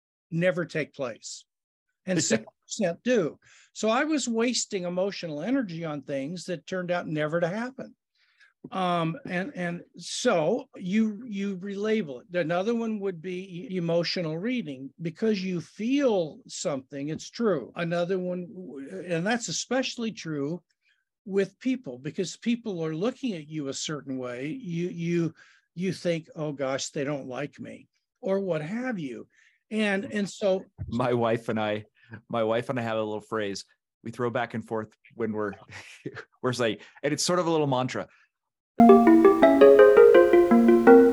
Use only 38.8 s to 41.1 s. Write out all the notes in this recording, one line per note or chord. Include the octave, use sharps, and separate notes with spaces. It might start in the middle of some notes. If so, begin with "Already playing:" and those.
Already playing: A#3 F5
G4
E4
G4
C#4 E5
G#4 C#5
G#4 C5
G#4 A#4
F4 C5
F4
A#3
F4
C4 A#4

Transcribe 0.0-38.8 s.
never take place, and 6% do. So I was wasting emotional energy on things that turned out never to happen. Um, and and so you you relabel it. Another one would be emotional reading because you feel something. It's true. Another one, and that's especially true with people because people are looking at you a certain way. You you you think oh gosh they don't like me or what have you. And mm. and so my wife and i my wife and i have a little phrase we throw back and forth when we're we're saying and it's sort of a little mantra